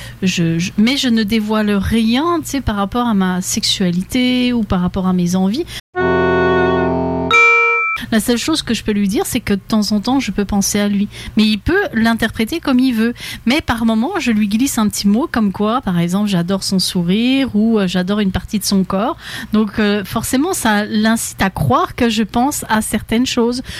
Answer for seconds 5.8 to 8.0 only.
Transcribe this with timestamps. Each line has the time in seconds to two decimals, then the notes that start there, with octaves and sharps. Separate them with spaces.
5.96 F2 C3 F#4
7.31 A#4 E6 D7